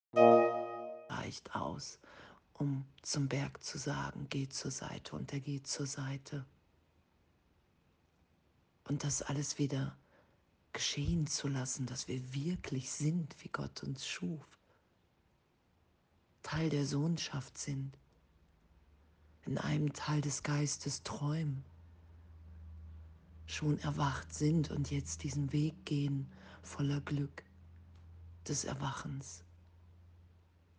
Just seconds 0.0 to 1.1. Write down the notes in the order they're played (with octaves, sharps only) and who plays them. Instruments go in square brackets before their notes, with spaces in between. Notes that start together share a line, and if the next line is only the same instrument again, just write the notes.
[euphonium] A#2 [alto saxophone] D#5
[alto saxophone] D#5